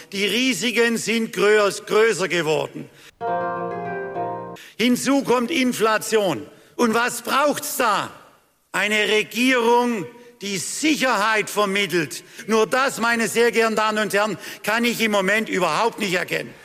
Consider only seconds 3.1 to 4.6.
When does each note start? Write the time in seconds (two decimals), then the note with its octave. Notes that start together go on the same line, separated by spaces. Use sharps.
3.21 A#3
3.27 A#2 F3 C4
3.41 F4
3.56 A#2 F3
3.71 G#4
3.85 C3 G3 G4
4.14 A#2 F3 D#4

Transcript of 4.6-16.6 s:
Hinzu kommt Inflation. Und was braucht's da? Eine Regierung, die Sicherheit vermittelt. Nur das, meine sehr geehrten Damen und Herren, kann ich im Moment überhaupt nicht erkennen.